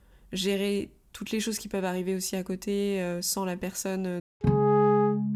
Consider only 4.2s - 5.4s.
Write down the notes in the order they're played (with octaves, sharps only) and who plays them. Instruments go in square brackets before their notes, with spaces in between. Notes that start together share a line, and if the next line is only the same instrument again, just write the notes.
[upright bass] C#3 G#3 [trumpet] G#4